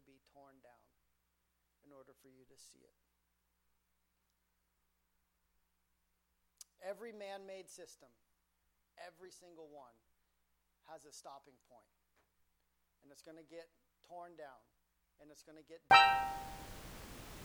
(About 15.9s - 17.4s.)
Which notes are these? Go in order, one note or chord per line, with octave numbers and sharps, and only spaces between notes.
G5 A#5 E6